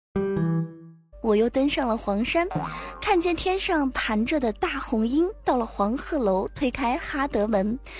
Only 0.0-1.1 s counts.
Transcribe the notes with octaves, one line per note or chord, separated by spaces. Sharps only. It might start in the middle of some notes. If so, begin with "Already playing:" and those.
G3
E3